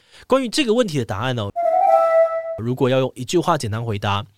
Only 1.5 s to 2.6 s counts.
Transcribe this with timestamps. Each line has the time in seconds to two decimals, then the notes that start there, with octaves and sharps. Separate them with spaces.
1.56 F5
1.64 E5
1.72 F#5
1.80 G5
1.88 E5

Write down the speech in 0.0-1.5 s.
关于这个问题的答案呢？